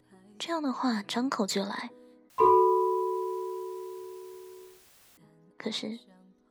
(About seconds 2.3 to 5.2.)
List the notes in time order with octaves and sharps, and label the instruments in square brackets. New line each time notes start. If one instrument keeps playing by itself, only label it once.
[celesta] F#4 A4 B5 C6